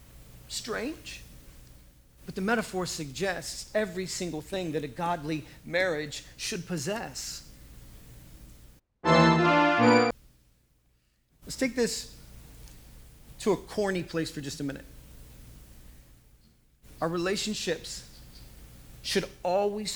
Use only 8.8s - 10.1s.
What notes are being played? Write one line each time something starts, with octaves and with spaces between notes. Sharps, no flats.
D#2 E3 A5 C6 E6
D4 F4
A#2 B3 D7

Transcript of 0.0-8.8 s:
strange. But the metaphor suggests every single thing that a godly marriage should possess.